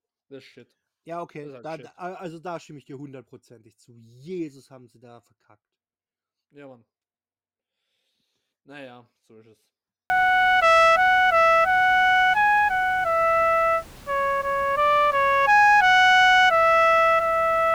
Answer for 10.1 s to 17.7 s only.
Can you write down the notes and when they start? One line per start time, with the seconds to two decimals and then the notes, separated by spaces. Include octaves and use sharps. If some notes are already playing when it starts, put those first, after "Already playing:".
Already playing: F#5
10.62 E5
10.97 F#5
11.31 E5
11.66 F#5
12.35 G#5
12.70 F#5
13.05 E5
14.08 C#5
14.43 C#5
14.77 D5
15.12 C#5
15.47 G#5
15.81 F#5
16.51 E5
17.20 E5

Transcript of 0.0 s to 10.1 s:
Das ist Shit. Ja, okay. halt Da, shit. da, also da stimme ich dir hundertprozentig zu. Jesus haben sie da verkackt. Ja, Mann. Naja, so ist es.